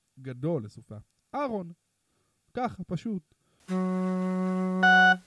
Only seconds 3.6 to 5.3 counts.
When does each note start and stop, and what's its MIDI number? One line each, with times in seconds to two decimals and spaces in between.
3.68 5.13 54
4.83 5.12 78